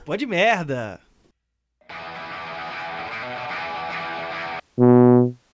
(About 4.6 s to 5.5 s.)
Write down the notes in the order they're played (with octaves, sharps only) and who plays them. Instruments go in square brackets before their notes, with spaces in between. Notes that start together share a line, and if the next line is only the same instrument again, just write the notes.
[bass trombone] B2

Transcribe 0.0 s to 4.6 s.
Pode merda.